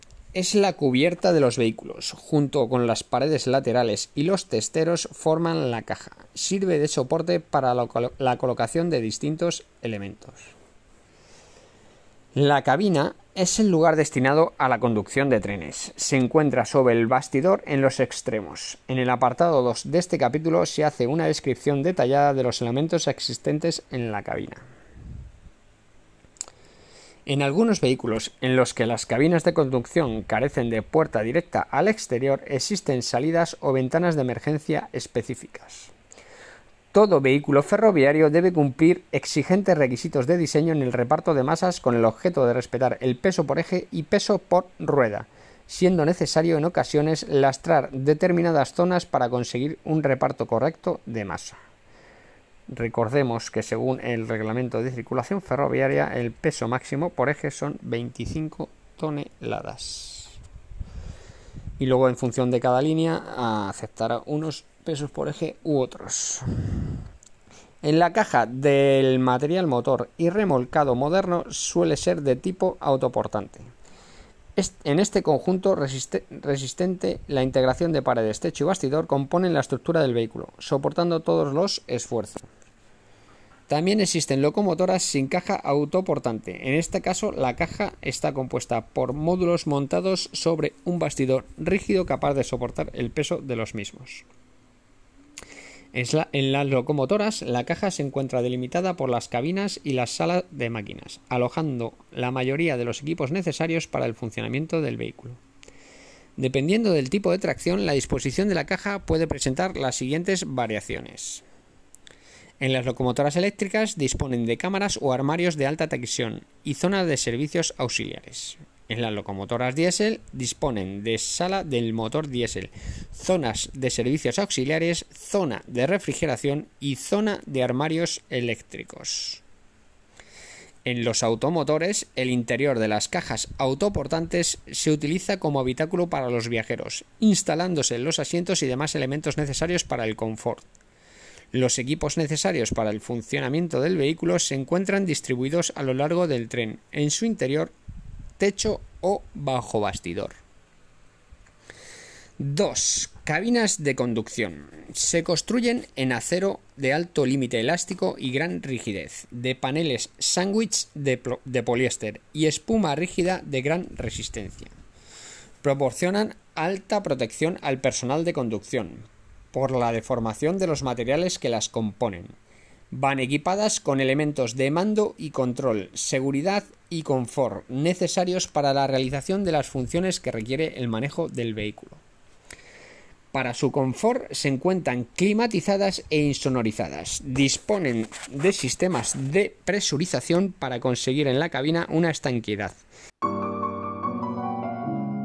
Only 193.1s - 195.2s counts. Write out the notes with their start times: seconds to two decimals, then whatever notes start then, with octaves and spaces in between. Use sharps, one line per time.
193.22 G2 E3 G3 A#3 C#6
193.42 D6
193.63 C#6
193.83 D6
194.03 A#2 F#3 B3 C#6
194.22 B5
194.37 F#5
194.43 G5
194.63 F5
194.83 C#3 E3 G#3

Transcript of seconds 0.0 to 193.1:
es la cubierta de los vehículos. Junto con las paredes laterales y los testeros forman la caja. Sirve de soporte para la, colocación de distintos elementos. La cabina es el lugar destinado a la conducción de trenes. Se encuentra sobre el bastidor en los extremos. En el apartado 2 de este capítulo se hace una descripción detallada de los elementos existentes en la cabina. En algunos vehículos en los que las cabinas de conducción carecen de puerta directa al exterior existen salidas o ventanas de emergencia específicas. Todo vehículo ferroviario debe cumplir exigentes requisitos de diseño en el reparto de masas con el objeto de respetar el peso por eje y peso por rueda, siendo necesario en ocasiones lastrar determinadas zonas para conseguir un reparto correcto de masa. Recordemos que según el reglamento de circulación ferroviaria el peso máximo por eje son 25 toneladas. Y luego en función de cada línea aceptará unos pesos por eje u otros. En la caja del material motor y remolcado moderno suele ser de tipo autoportante. En este conjunto resistente, la integración de paredes, techo y bastidor componen la estructura del vehículo, soportando todos los esfuerzos. También existen locomotoras sin caja autoportante. En este caso, la caja está compuesta por módulos montados sobre un bastidor rígido capaz de soportar el peso de los mismos. En las locomotoras, la caja se encuentra delimitada por las cabinas y las salas de máquinas, alojando la mayoría de los equipos necesarios para el funcionamiento del vehículo. Dependiendo del tipo de tracción, la disposición de la caja puede presentar las siguientes variaciones. En las locomotoras eléctricas disponen de cámaras o armarios de alta tensión y zonas de servicios auxiliares. En las locomotoras diésel disponen de sala del motor diésel, zonas de servicios auxiliares, zona de refrigeración y zona de armarios eléctricos. En los automotores, el interior de las cajas autoportantes se utiliza como habitáculo para los viajeros, instalándose los asientos y demás elementos necesarios para el confort. Los equipos necesarios para el funcionamiento del vehículo se encuentran distribuidos a lo largo del tren, en su interior, techo o bajo bastidor. 2. Cabinas de conducción. Se construyen en acero de alto límite elástico y gran rigidez, de paneles sándwich de, de, poliéster y espuma rígida de gran resistencia. Proporcionan alta protección al personal de conducción, por la deformación de los materiales que las componen. Van equipadas con elementos de mando y control, seguridad y confort necesarios para la realización de las funciones que requiere el manejo del vehículo. Para su confort se encuentran climatizadas e insonorizadas. Disponen de sistemas de presurización para conseguir en la cabina una estanquidad,